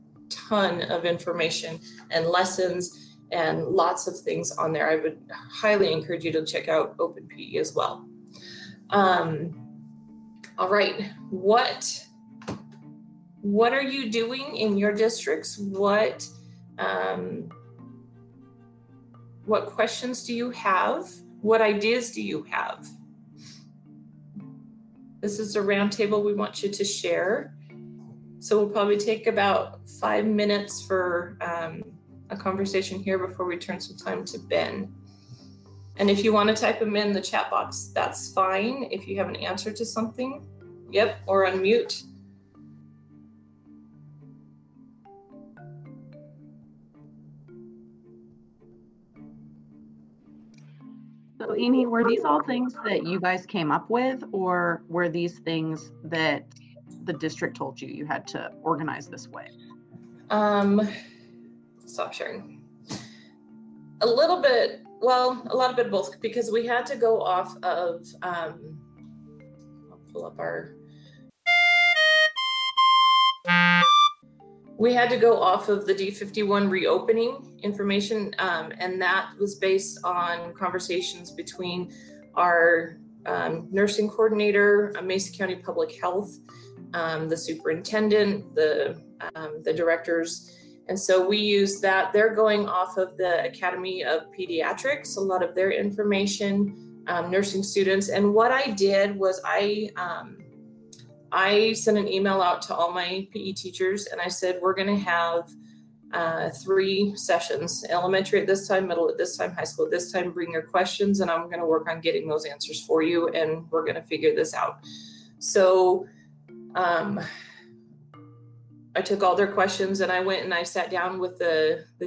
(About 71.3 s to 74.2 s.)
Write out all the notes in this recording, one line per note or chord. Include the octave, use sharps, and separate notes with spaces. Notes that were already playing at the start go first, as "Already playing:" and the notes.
F5
D#5
C6
C6
F3
D6